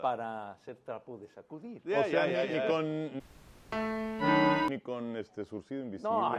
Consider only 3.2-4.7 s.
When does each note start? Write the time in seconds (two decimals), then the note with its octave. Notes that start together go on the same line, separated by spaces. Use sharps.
3.72 A3
4.21 D#3 F#3 D4 D#4 B5